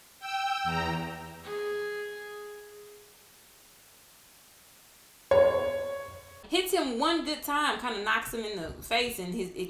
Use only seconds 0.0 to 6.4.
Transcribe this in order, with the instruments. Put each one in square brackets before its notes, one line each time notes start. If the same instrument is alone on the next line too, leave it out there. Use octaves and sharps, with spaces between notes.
[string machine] G5 E6
E2 A#5
[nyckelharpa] G#4
[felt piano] C#5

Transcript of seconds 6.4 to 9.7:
hits him one good time, kind of knocks him in the face, and his it